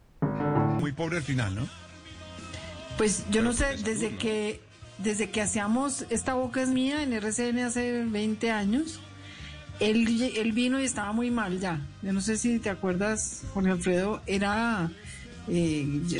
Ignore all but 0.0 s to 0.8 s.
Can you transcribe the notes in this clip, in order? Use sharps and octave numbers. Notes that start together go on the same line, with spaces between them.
G#1
D3
A2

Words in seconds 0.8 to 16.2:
muy pobre al final, ¿no? pues yo no sé, desde que desde que hacíamos Esta Boca es Mía en RCN hace 20 años, él, él vino y estaba muy mal ya. Yo no sé si te acuerdas, Jorge Alfredo, era... eh,